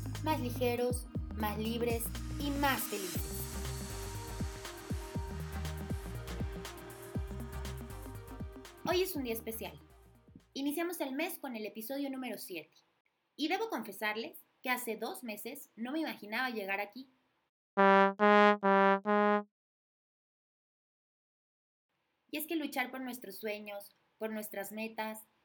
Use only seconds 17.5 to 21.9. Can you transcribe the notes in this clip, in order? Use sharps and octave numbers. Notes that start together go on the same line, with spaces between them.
G3
G#3
G3
G#3